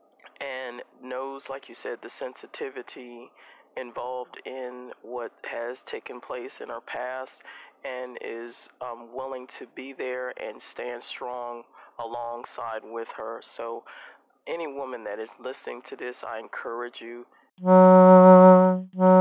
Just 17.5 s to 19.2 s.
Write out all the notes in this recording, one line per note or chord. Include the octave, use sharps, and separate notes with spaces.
F#3
F#3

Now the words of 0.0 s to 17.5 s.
and knows, like you said, the sensitivity involved in what has taken place in her past and is um, willing to be there and stand strong alongside with her. So, any woman that is listening to this, I encourage you